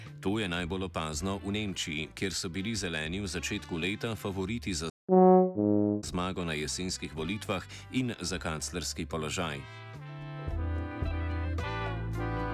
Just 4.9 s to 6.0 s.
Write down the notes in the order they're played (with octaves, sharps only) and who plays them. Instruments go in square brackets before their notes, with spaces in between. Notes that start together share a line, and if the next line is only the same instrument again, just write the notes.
[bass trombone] F#3
G#2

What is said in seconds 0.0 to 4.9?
To je najbolj opazno v Nemčiji, kjer so bili zeleni v začetku leta favoriti za